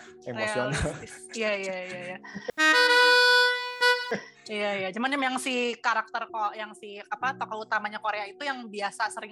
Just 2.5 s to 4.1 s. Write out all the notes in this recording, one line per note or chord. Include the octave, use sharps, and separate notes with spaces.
D#4
B4
B4
B4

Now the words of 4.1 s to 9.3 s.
Iya iya. Cuman yang si karakter kok yang si apa tokoh utamanya Korea itu yang biasa sering